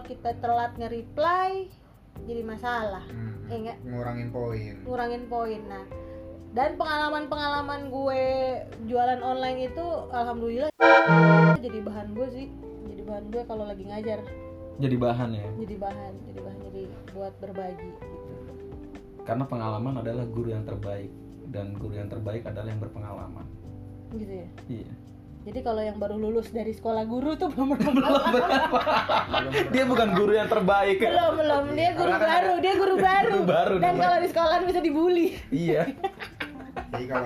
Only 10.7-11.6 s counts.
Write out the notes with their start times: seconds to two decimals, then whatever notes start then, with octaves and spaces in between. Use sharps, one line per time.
10.81 E4 A#4 C#5 G5
11.07 E3 G#3 A#4